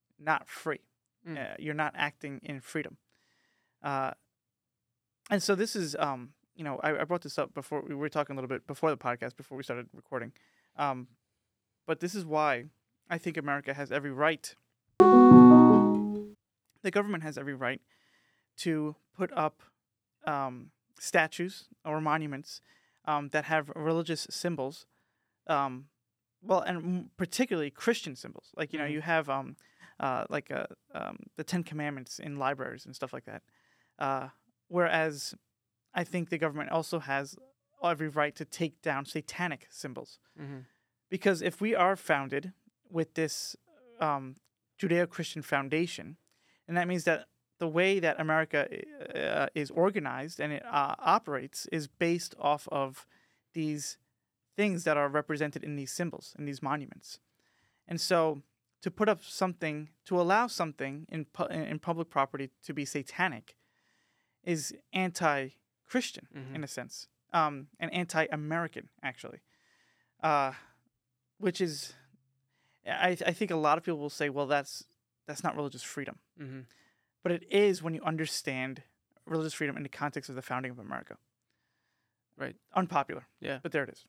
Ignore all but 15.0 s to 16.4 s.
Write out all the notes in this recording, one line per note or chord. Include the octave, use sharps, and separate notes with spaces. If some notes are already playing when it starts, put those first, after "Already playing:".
Already playing: G#3 F#4
B3
B2
D#4
G#3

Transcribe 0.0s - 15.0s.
not free. Uh, you're not acting in freedom. Uh, and so this is, um, you know, I, I brought this up before we were talking a little bit before the podcast, before we started recording. Um, but this is why I think America has every right,